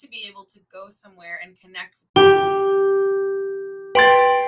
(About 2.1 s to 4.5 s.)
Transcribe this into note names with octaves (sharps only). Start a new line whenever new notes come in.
G4 G7
B4 G5 C6 A6 D7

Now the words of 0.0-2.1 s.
to be able to go somewhere and connect with